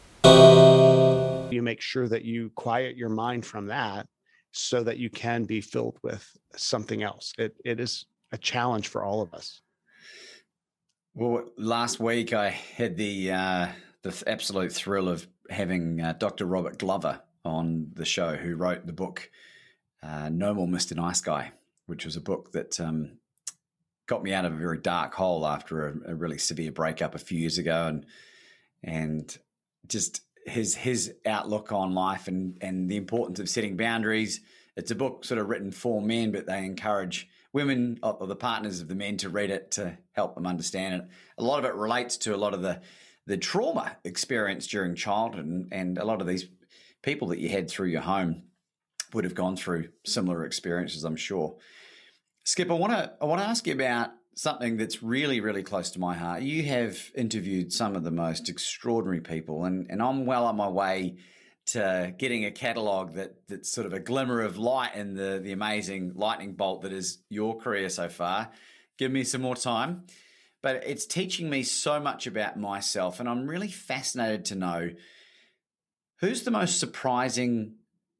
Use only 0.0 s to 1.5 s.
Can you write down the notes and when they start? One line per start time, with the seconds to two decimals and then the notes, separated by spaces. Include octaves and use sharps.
0.24 C3 E3 D#4 F#4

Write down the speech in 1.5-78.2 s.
you make sure that you quiet your mind from that so that you can be filled with something else? It, it is a challenge for all of us. Well last week i had the uh, the absolute thrill of having uh, dr robert glover on the show who wrote the book uh, No More Mr. Nice Guy, which was a book that um, got me out of a very dark hole after a, a, really severe breakup a few years ago, and and just his his outlook on life and and the importance of setting boundaries. It's a book sort of written for men, but they encourage women or the partners of the men to read it to help them understand it. A lot of it relates to a lot of the the trauma experienced during childhood and, and a lot of these people that you had through your home would have gone through similar experiences, I'm sure. Skip, I want to I want to ask you about something that's really really close to my heart. You have interviewed some of the most extraordinary people, and and I'm well on my way to getting a catalog that that's sort of a glimmer of light in the the amazing lightning bolt that is your career so far. Give me some more time. But it's teaching me so much about myself, and I'm really fascinated to know who's the most surprising